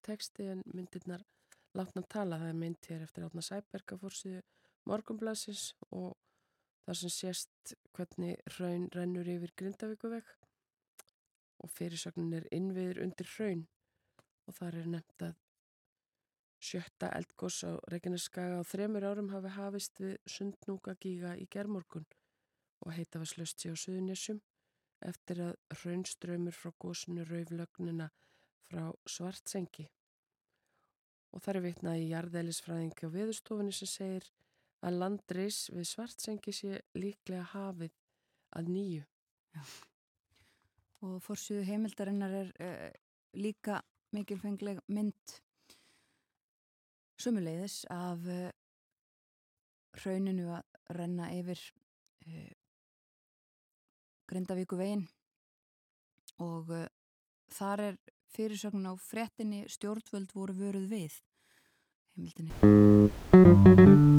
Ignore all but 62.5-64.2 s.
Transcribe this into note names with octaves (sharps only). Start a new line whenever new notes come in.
G#2
F#3
G2 F3
F#3
F#3
D3 G3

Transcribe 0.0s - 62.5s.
texti en myndirnar látna tala, það er mynd hér eftir átna Sæberga forsýðu morgunblæðsins og það sem sést hvernig raun rennur yfir Grindavíkuvegg og fyrirsögnin er innviður undir hraun og þar er nefnt að sjötta eldgós á Reykjaneskaga á þremur árum hafi hafist við sundnúka gíga í gerðmorgun og heita var slöst sér á Suðunjessum eftir að hraunströymur frá gósinu rauflögnina frá Svartsengi. Og þar er vitnað í jarðeilisfræðingi á viðstofunni sem segir að landreis við Svartsengi sé líklega hafið að nýju. Já og fórsýðu heimildarinnar er uh, líka mikilfengleg mynd sumuleiðis af uh, rauninu að renna yfir uh, Grindavíku veginn og þar er fyrirsögn á frettinni stjórnvöld voru vöruð við. Heimildin